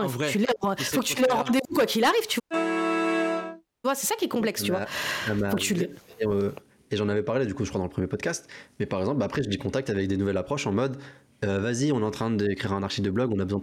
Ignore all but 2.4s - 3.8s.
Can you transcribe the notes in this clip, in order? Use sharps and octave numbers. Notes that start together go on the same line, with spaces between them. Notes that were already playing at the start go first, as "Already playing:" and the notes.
F#3 A3 E4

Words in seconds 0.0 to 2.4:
en Il faut vrai, que tu faut que tu l'aies rendez-vous, quoi qu'il arrive, tu